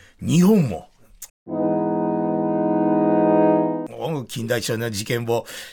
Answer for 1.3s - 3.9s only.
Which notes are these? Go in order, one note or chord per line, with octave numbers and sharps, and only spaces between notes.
G#2 E3 B3 D#4